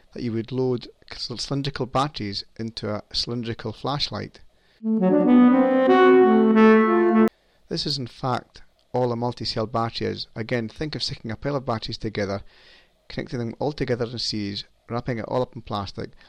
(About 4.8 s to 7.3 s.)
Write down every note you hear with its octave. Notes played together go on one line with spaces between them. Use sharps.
A3
F#3
D4
B3
C4
F#4
A3
A3
F4
A3